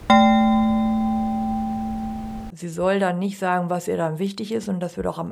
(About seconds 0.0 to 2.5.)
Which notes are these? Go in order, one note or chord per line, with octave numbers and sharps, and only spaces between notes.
A3 G5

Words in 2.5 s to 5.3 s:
Sie soll dann nicht sagen, was ihr dann wichtig ist und dass wir doch am